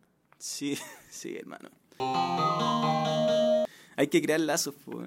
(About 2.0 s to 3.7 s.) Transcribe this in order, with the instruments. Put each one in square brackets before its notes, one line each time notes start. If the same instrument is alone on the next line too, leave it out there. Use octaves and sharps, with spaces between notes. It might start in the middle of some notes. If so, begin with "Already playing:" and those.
Already playing: [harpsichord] C3
[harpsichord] F3 [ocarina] G5
[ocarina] G5
[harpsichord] D#3 [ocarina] D#6
[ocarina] C6
[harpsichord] A#3 [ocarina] C6
[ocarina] A#5
C6
[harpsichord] D#3 [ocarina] G5
[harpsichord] A#3 [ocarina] D#5
[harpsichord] A#3